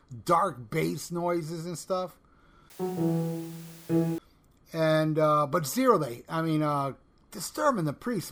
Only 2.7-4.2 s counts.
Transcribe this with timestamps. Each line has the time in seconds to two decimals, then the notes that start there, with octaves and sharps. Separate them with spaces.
2.79 F#3
2.97 E3
3.89 E3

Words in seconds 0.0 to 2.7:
dark bass noises and stuff.